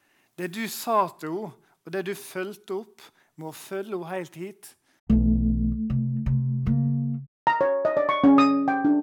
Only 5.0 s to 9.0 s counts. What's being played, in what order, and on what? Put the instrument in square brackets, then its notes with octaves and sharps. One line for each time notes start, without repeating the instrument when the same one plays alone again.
[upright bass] B1 E3 [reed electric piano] A3
[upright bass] C3
C3
C#3 A#3
[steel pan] A#5
C#5
D#5
D5
C#6
C#4
D#6
G5
D4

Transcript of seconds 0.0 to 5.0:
det du sa til henne, og det du fulgte opp med å følge henne helt hit,